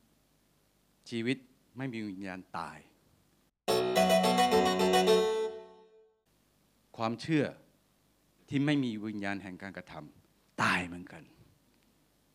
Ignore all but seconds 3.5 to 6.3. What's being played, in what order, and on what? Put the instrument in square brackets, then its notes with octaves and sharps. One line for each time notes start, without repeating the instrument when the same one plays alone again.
[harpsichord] B1 A4 C#5
F#3 B4 E5
B4 E5
B2 A4 C#5
F#4 B4
F#2 A4
F#4
F#2 A4
F#4 B4
A3 A4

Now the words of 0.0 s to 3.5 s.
ชีวิตไม่มีวิญญาณตาย